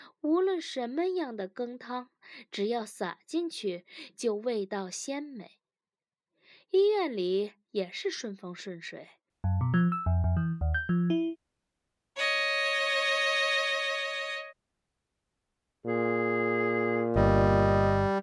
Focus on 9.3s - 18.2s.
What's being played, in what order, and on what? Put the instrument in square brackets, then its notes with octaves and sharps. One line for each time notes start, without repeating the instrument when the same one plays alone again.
[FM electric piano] F#2
B2
F3
E6
F2
F2
E3
D#2
G6
F3
E4
[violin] C#5 D#5
[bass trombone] A#2 [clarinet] G#4
[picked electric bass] G1 [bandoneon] G3 [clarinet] D#5